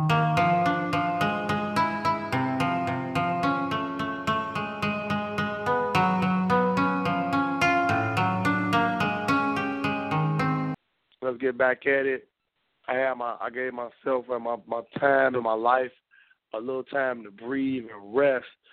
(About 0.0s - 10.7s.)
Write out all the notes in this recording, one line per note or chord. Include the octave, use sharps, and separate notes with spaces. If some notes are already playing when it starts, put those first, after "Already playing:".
Already playing: D#3
A#3
F3
D4
F3
G#3
G#3
E4
E4
C3
F3
C3
F3
C#4
A3
A3
A3
G#3
G#3
G#3
G#3
B3
F#3
F#3
B3
C#4
F3
C#4
F4
A2
F#3
D4
A#3
G#3
C#4
G4
G#3
D#3
C4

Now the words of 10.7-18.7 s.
let's get back at it. I had my I gave myself and my my time and my life a little time to breathe and rest.